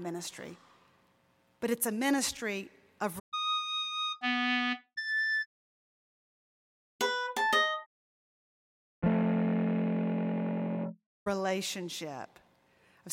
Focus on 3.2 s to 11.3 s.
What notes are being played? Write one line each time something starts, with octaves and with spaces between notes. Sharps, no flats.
D#6
B3
A6
B4
A5
D#5
F3 A3